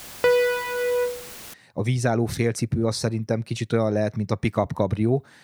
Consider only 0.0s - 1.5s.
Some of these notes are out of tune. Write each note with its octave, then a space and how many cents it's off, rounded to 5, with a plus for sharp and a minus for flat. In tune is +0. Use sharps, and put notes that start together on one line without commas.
B4 -15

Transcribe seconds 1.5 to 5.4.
a vízálló félcipő az szerintem kicsit olyan lehet, mint a pickup cabrio,